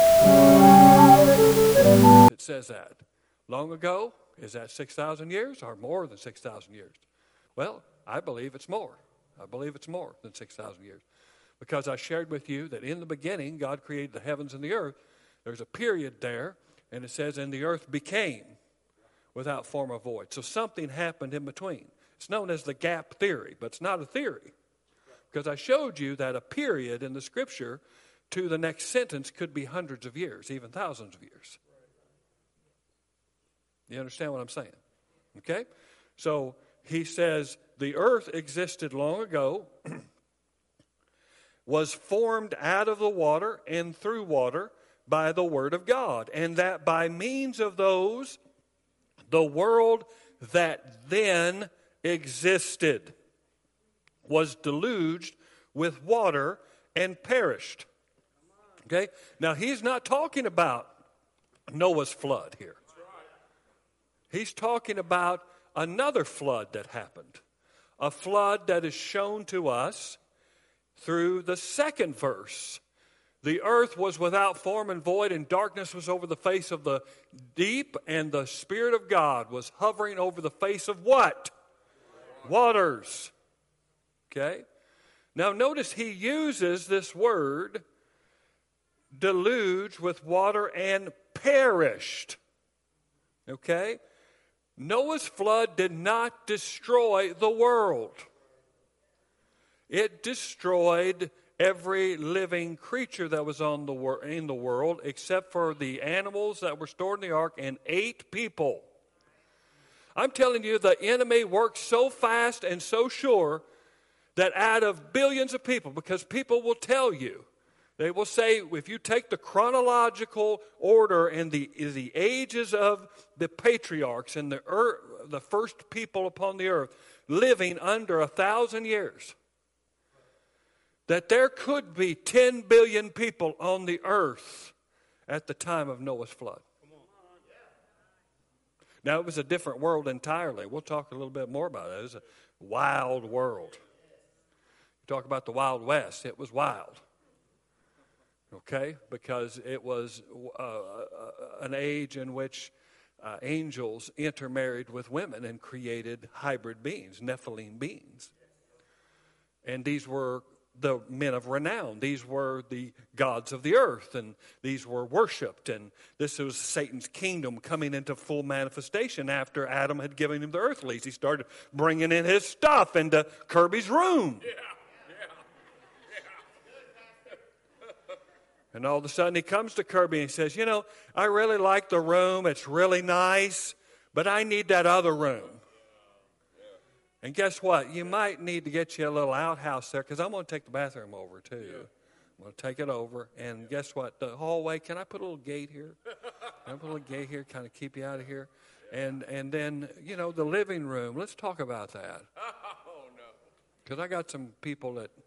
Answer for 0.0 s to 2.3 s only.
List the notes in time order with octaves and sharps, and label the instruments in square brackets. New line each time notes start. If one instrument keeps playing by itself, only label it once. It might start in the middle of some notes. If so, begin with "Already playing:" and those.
Already playing: [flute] E5
[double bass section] C#3 G3 C#4
[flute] G5
A5
G5
D5
C#5
A4
A4
[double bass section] A2 G3 B3 [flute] C#5
[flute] D5
A5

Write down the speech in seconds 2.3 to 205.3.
It says that. Long ago, is that 6,000 years or more than 6,000 years? Well, I believe it's more. I believe it's more than 6,000 years. Because I shared with you that in the beginning, God created the heavens and the earth. There's a period there, and it says, and the earth became without form or void. So something happened in between. It's known as the gap theory, but it's not a theory. Because I showed you that a period in the scripture to the next sentence could be hundreds of years, even thousands of years. You understand what I'm saying? Okay? So he says the earth existed long ago, was formed out of the water and through water by the word of God, and that by means of those, the world that then existed was deluged with water and perished. Okay? Now, he's not talking about Noah's flood here. He's talking about another flood that happened. A flood that is shown to us through the second verse. The earth was without form and void, and darkness was over the face of the deep, and the Spirit of God was hovering over the face of what? Waters. Okay? Now, notice he uses this word deluge with water and perished. Okay? Noah's flood did not destroy the world. It destroyed every living creature that was on the wor- in the world except for the animals that were stored in the ark and eight people. I'm telling you, the enemy works so fast and so sure that out of billions of people, because people will tell you, they will say, if you take the chronological order and the, the ages of the patriarchs and the, earth, the first people upon the earth living under a thousand years, that there could be 10 billion people on the earth at the time of Noah's flood. Now, it was a different world entirely. We'll talk a little bit more about it. It was a wild world. You talk about the Wild West, it was wild. Okay? Because it was uh, uh, an age in which uh, angels intermarried with women and created hybrid beings, Nephilim beings. And these were the men of renown. These were the gods of the earth, and these were worshipped. And this was Satan's kingdom coming into full manifestation after Adam had given him the earthlies. He started bringing in his stuff into Kirby's room. Yeah. And all of a sudden he comes to Kirby and he says, You know, I really like the room. It's really nice, but I need that other room. And guess what? You might need to get you a little outhouse there because I'm going to take the bathroom over too. I'm going to take it over. And guess what? The hallway, can I put a little gate here? Can I put a little gate here, kind of keep you out of here? And, and then, you know, the living room. Let's talk about that. Oh no. Because I got some people that